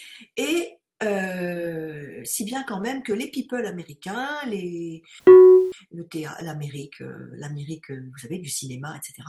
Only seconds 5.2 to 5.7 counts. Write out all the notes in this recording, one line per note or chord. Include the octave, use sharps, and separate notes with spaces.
F#4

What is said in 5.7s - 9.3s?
le théâtre, l'Amérique, l'Amérique, vous savez, du cinéma, etc.